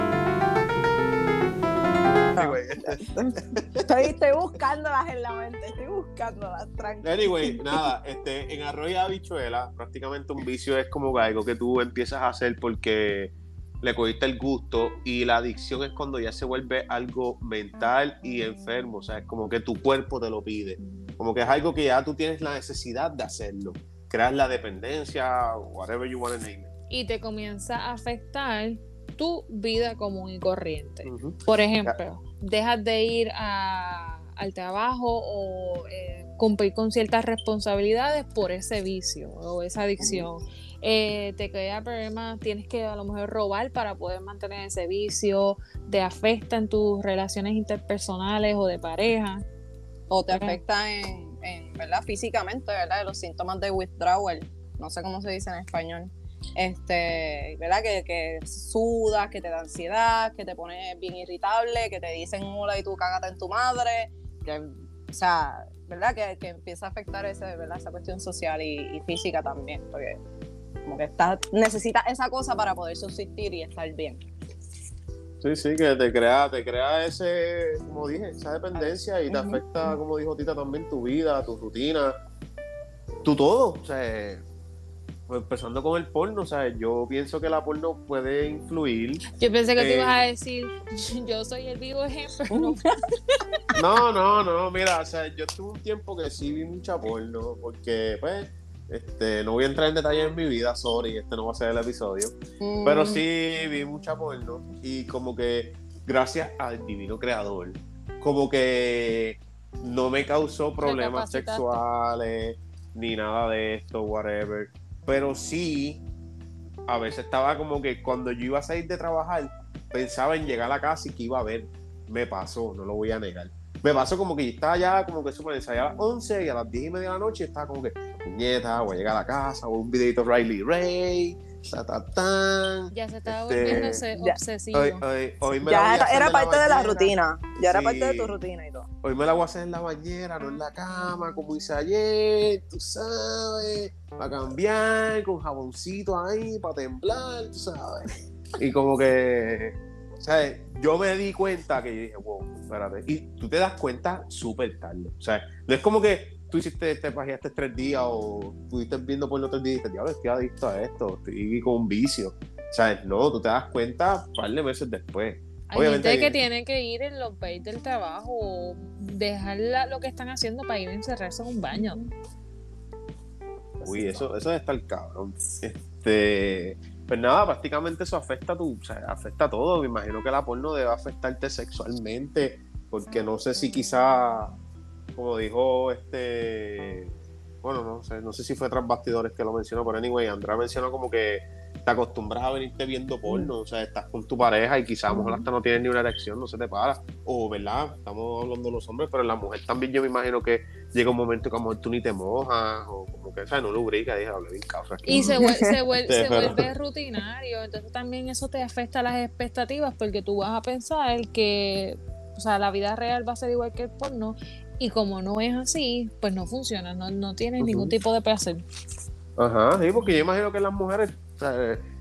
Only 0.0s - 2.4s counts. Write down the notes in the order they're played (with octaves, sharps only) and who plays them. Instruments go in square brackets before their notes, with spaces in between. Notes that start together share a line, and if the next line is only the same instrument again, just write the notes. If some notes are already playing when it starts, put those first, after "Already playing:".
Already playing: [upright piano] G2 A3 [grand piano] E4 F4
[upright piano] D3 [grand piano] F4
[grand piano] F#4
[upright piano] F3
[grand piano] G4
[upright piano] C2 [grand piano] A4
[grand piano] A#4
[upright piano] C2
[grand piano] A#4
[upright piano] C3 [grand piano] A4
[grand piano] A4
[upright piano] E3
[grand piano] G#4
[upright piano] G#1 [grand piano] F#4
[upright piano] G#1 [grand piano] E4
[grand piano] E4
[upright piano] F#2 [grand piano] F4
[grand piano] F4
[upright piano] C#3 [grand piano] G4
[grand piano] G#4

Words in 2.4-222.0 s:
Anyway, Estoy, estoy buscándolas en la mente, estoy buscándolas, tranquilo. Anyway, nada, este, en arroz y habichuela, prácticamente un vicio es como algo que tú empiezas a hacer porque le cogiste el gusto y la adicción es cuando ya se vuelve algo mental y enfermo, o sea, es como que tu cuerpo te lo pide, como que es algo que ya tú tienes la necesidad de hacerlo, creas la dependencia, whatever you want to name it. Y te comienza a afectar tu vida común y corriente. Por ejemplo, dejas de ir a- al trabajo o eh, cumplir con ciertas responsabilidades por ese vicio o esa adicción. Eh, te crea problemas, tienes que a lo mejor robar para poder mantener ese vicio, te afecta en tus relaciones interpersonales o de pareja. O te afecta en, en, ¿verdad? Físicamente, ¿verdad? Los síntomas de withdrawal. No sé cómo se dice en español. Este, ¿verdad? Que, que sudas, que te da ansiedad, que te pones bien irritable, que te dicen hola y tú cágate en tu madre. Que, o sea, ¿verdad? Que, que empieza a afectar ese, ¿verdad? esa cuestión social y, y física también. Porque como que estás, necesitas esa cosa para poder subsistir y estar bien. Sí, sí, que te crea, te crea ese, como dije, esa dependencia y te afecta, como dijo Tita, también tu vida, tu rutina, tu todo. O sea, pues, empezando con el porno, o sea, yo pienso que la porno puede influir. Yo pensé que te Eh. ibas a decir, yo soy el vivo ejemplo. No, No, no, mira, o sea, yo tuve un tiempo que sí vi mucha porno, porque, pues, este, no voy a entrar en detalles en mi vida, sorry, este no va a ser el episodio. Pero Mm, sí vi mucha porno y como que gracias al divino creador, como que no me causó problemas sexuales ni nada de esto, whatever. Pero sí, a veces estaba como que cuando yo iba a salir de trabajar, pensaba en llegar a la casa y que iba a ver. Me pasó, no lo voy a negar. Me pasó como que yo estaba ya como que súper ensayada a las 11 y a las 10 y media de la noche estaba como que, puñeta, voy a llegar a la casa, voy un videito Riley Ray, ta, ta, tan. ya se estaba Este, volviendo ese ya. obsesivo. Hoy, hoy- hoy me la voy a ya era, hacer era en parte de la rutina. Ya era parte de tu rutina y todo. Hoy me la voy a hacer en la bañera, no en la cama, como hice ayer, tú sabes, para cambiar, con jaboncito ahí, para temblar, tú sabes. Y como que, ¿sabes? Yo me di cuenta que yo dije, wow, espérate. Y tú te das cuenta súper tarde. O sea, no es como que tú hiciste, te pajeaste tres días o estuviste viendo por tres días y dijiste, diablo, estoy adicto a esto, estoy con un vicio. ¿Sabes? No, tú te das cuenta un par de meses después. Hay obviamente gente que hay- tiene que ir en los breaks del trabajo o dejar la- lo que están haciendo para ir a encerrarse en un baño. Uy, eso, eso debe estar cabrón. Este, pues nada, prácticamente eso afecta a tu, o sea, afecta a todo. Me imagino que la porno debe afectarte sexualmente, porque no sé si quizá, como dijo este, bueno, no sé, no sé si fue tras bastidores que lo mencionó, pero anyway, Andrea mencionó como que te acostumbras a venirte viendo porno, o sea, estás con tu pareja y quizás a lo mejor hasta no tienes ni una erección, no se te para, o verdad, estamos hablando de los hombres, pero en la mujer también yo me imagino que llega un momento que a lo mejor tú ni te mojas, o como que, o sea, no lubrica, dije, hablé bien causa. Y se, vuel- se, vuel- se vuelve rutinario, entonces también eso te afecta a las expectativas porque tú vas a pensar que, o sea, la vida real va a ser igual que el porno y como no es así, pues no funciona, no, no tienes ningún tipo de placer. Ajá, sí, porque yo imagino que las mujeres, o sea, eh,